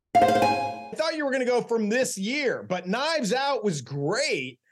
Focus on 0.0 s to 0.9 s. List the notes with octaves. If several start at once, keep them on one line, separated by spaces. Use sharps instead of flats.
F5
C5
F5
C5
G#5